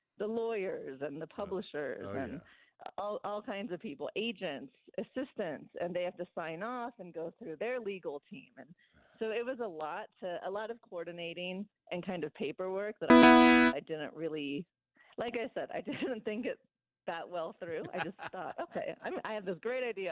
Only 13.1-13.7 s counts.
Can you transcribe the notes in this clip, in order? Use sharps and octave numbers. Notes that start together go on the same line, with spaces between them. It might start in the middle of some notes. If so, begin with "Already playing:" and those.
Already playing: B3 E4
B3 E4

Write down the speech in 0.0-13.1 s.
the lawyers and the publishers oh. Oh, and yeah. all, all kinds of people, agents, assistants, and they have to sign off and go through their legal team. And so it was a lot to a lot of coordinating and kind of paperwork that